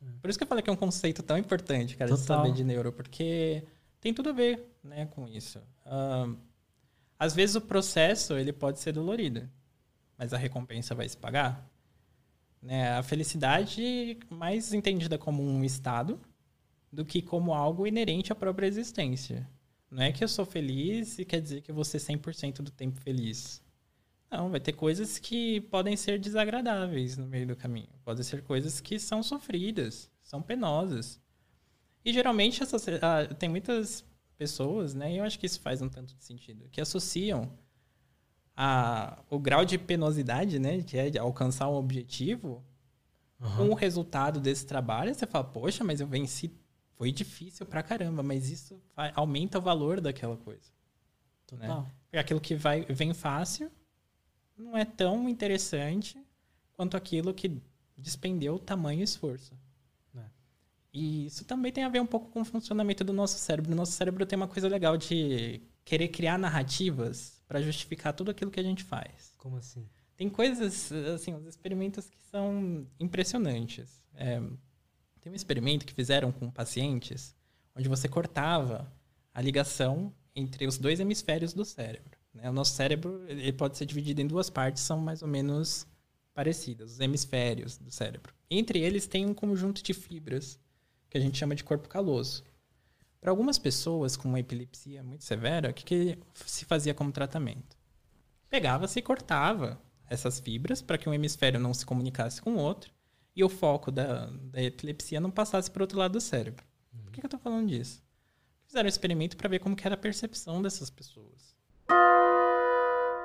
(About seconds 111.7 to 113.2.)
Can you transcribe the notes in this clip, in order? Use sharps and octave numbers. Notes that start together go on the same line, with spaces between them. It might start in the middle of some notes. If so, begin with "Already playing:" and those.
F4 B4 D#5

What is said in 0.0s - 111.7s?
É. Por isso que eu falei que é um conceito tão importante, cara, Total. de saber de neuro, porque tem tudo a ver né, com isso. Uh, às vezes o processo ele pode ser dolorido, mas a recompensa vai se pagar. Né? A felicidade mais entendida como um estado, do que como algo inerente à própria existência. Não é que eu sou feliz e quer dizer que eu vou ser 100% do tempo feliz. Não, vai ter coisas que podem ser desagradáveis no meio do caminho. Podem ser coisas que são sofridas, são penosas. E geralmente essas, ah, tem muitas pessoas, né, e eu acho que isso faz um tanto de sentido, que associam a, o grau de penosidade, né, que é de alcançar um objetivo, uhum. com o resultado desse trabalho. Você fala, poxa, mas eu venci foi difícil pra caramba, mas isso aumenta o valor daquela coisa. Total. Né? Porque aquilo que vai, vem fácil não é tão interessante quanto aquilo que despendeu tamanho esforço. É. E isso também tem a ver um pouco com o funcionamento do nosso cérebro. O nosso cérebro tem uma coisa legal de querer criar narrativas para justificar tudo aquilo que a gente faz. Como assim? Tem coisas, assim, os experimentos que são impressionantes. É, tem um experimento que fizeram com pacientes onde você cortava a ligação entre os dois hemisférios do cérebro. Né? O nosso cérebro ele pode ser dividido em duas partes, são mais ou menos parecidas, os hemisférios do cérebro. Entre eles tem um conjunto de fibras que a gente chama de corpo caloso. Para algumas pessoas com uma epilepsia muito severa, o que, que se fazia como tratamento? Pegava-se e cortava essas fibras para que um hemisfério não se comunicasse com o outro e o foco da, da epilepsia não passasse para o outro lado do cérebro. Por que, que eu estou falando disso? Fizeram um experimento para ver como era a percepção dessas pessoas.